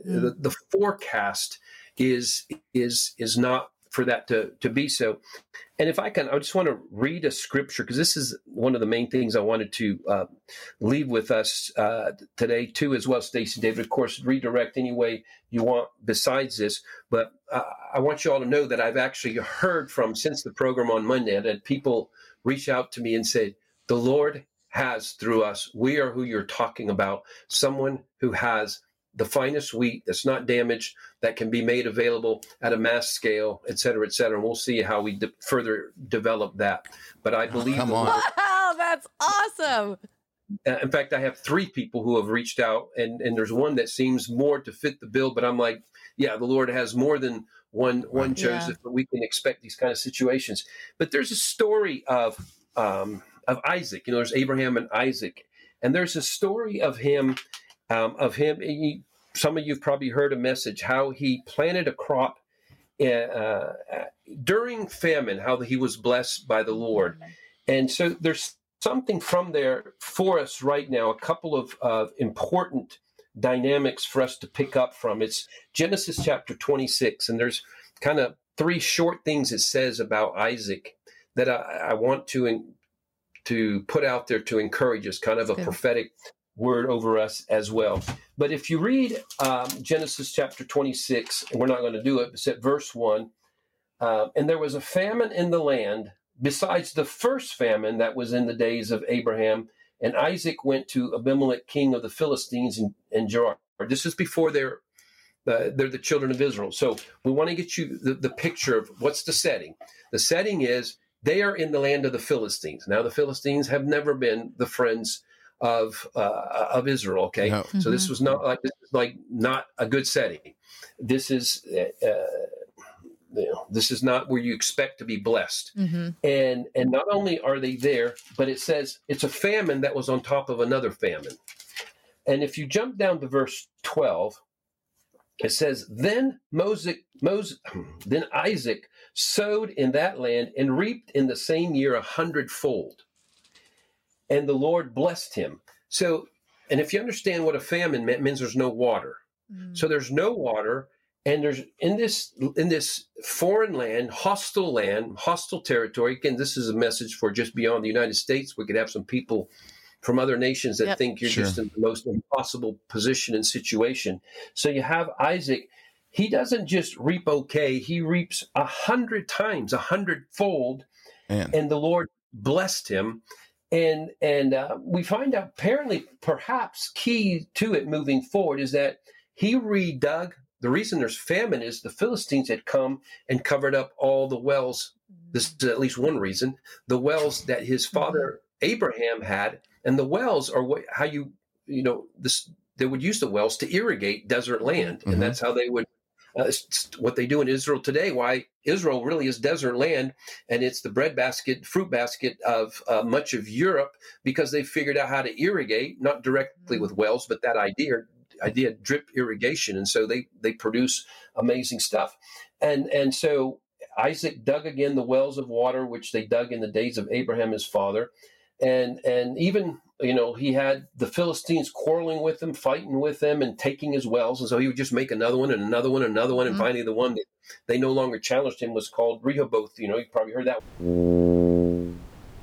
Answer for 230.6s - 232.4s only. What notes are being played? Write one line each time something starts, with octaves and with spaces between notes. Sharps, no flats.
F2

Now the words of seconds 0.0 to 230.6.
Mm. the, the forecast is is is not for that to to be so. And if I can, I just want to read a scripture because this is one of the main things I wanted to uh, leave with us uh, today too, as well, Stacey David. Of course, redirect any way you want besides this, but uh, I want you all to know that I've actually heard from since the program on Monday that people reach out to me and say, "The Lord has through us. We are who you're talking about. Someone who has." The finest wheat that's not damaged, that can be made available at a mass scale, et cetera, et cetera. And we'll see how we de- further develop that. But I believe come on. Wow, that's awesome. uh, in fact, I have three people who have reached out, and, and there's one that seems more to fit the bill. But I'm like, yeah, the Lord has more than one one Yeah. Joseph, but we can expect these kind of situations. But there's a story of um, of Isaac. You know, there's Abraham and Isaac, and there's a story of him um, of him. you- some of you've probably heard a message how he planted a crop uh, uh, during famine, how he was blessed by the Lord. And so there's something from there for us right now, a couple of, of important dynamics for us to pick up from. It's Genesis chapter 26, and there's kind of three short things it says about Isaac that I, I want to, to put out there to encourage us, kind of a Good. prophetic word over us as well. But if you read um, Genesis chapter 26, and we're not going to do it, at verse 1, uh, and there was a famine in the land besides the first famine that was in the days of Abraham. And Isaac went to Abimelech, king of the Philistines, and, in Gerar. This is before they're uh, they're the children of Israel. So we want to get you the, the picture of what's the setting. The setting is they are in the land of the Philistines. Now the Philistines have never been the friends of uh, of Israel. Okay, No. so this was not like this is like not a good setting. This is uh, uh, you know, this is not where you expect to be blessed. hmm And and not only are they there, but it says it's a famine that was on top of another famine. And if you jump down to verse twelve, it says, "Then Moses, Moses, then Isaac sowed in that land and reaped in the same year a hundredfold, and the Lord blessed him." So, and if you understand what a famine meant, means there's no water. Mm. So there's no water, and there's in this in this foreign land, hostile land, hostile territory. Again, this is a message for just beyond the United States. We could have some people from other nations that Yep. think you're Sure. just in the most impossible position and situation. So you have Isaac. He doesn't just reap okay; he reaps a hundred times, a hundredfold Man. and the Lord blessed him. And and uh, we find out apparently, perhaps key to it moving forward is that he redug. The reason there's famine is the Philistines had come and covered up all the wells. This is at least one reason. The wells that his father Abraham had, and the wells are what how you you know this they would use the wells to irrigate desert land, and that's how they would. Uh, it's what they do in Israel today. Why Israel really is desert land, and it's the breadbasket, fruit basket of uh, much of Europe because they figured out how to irrigate, not directly with wells, but that idea idea drip irrigation, and so they they produce amazing stuff. And and so Isaac dug again the wells of water which they dug in the days of Abraham his father, and and even you know he had the Philistines quarreling with him, fighting with them, and taking his wells, and so he would just make another one and another one and another one, and Mhm. finally the one that they no longer challenged him was called Rehoboth. You know, you probably heard that